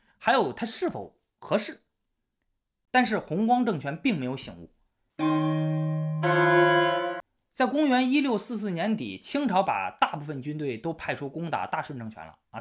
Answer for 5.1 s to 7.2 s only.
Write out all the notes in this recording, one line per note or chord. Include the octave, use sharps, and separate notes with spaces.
D#3 D#4 C#5 G5 C6
F3 E4 F4 C#5 C6 F#6 C#7